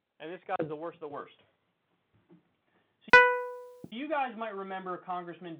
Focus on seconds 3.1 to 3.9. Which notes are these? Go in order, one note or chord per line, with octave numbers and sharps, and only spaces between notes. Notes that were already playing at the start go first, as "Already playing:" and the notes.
B4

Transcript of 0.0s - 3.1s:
And this guy's the worst of the worst. So